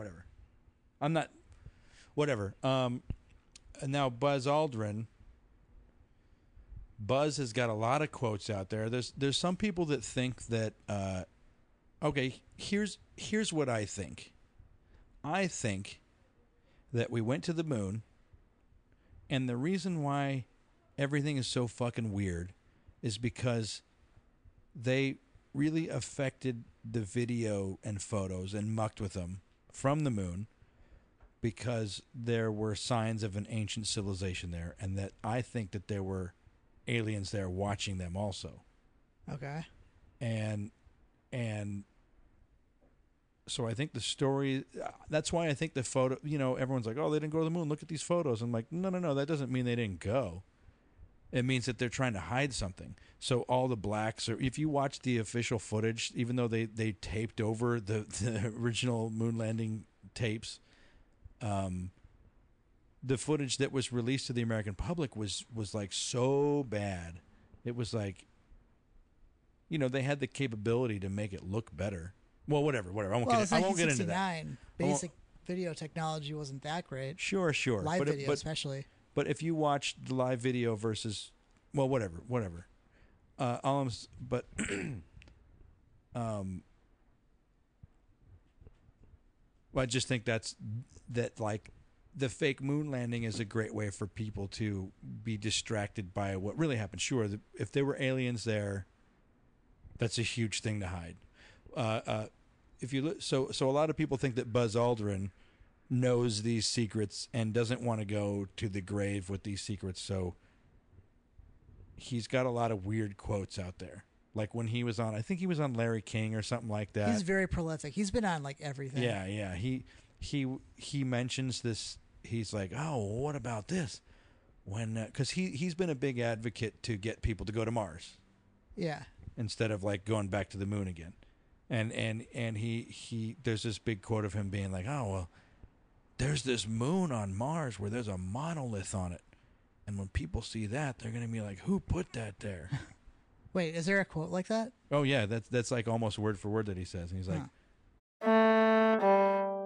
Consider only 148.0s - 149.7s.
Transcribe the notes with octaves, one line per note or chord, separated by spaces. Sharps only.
A3
G3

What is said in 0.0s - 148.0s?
Whatever. I'm not. Whatever. Um, and now Buzz Aldrin. Buzz has got a lot of quotes out there. There's there's some people that think that. Uh, okay, here's here's what I think. I think that we went to the moon, and the reason why everything is so fucking weird is because they really affected the video and photos and mucked with them from the moon because there were signs of an ancient civilization there and that I think that there were aliens there watching them also. Okay. and and so I think the story that's why I think the photo you know everyone's like oh they didn't go to the moon. Look at these photos. I'm like no no no. That doesn't mean they didn't go it means that they're trying to hide something so all the blacks are if you watch the official footage even though they they taped over the the original moon landing tapes um the footage that was released to the American public was was like so bad it was like you know they had the capability to make it look better Well, whatever, whatever. I won't Well, get. I won't get into that. 1969. Basic video technology wasn't that great. Sure, sure. Live but, it- video, but especially. But if you watch the live video versus, well, whatever, whatever. Uh, all I'm, but, um, well, I just think that's that like the fake moon landing is a great way for people to be distracted by what really happened. Sure, the, if there were aliens there, that's a huge thing to hide. Uh, uh, if you look, so so a lot of people think that Buzz Aldrin knows these secrets and doesn't want to go to the grave with these secrets. So he's got a lot of weird quotes out there. Like when he was on, I think he was on Larry King or something like that. He's very prolific. He's been on like everything. Yeah, yeah. He he he mentions this. He's like, oh, what about this? When uh, because he he's been a big advocate to get people to go to Mars Yeah. instead of like going back to the moon again. And and and he he there's this big quote of him being like, "Oh, well, there's this moon on Mars where there's a monolith on it. And when people see that, they're going to be like, "Who put that there?" Wait, is there a quote like that? oh yeah, that's that's like almost word for word that he says. And he's like, Huh.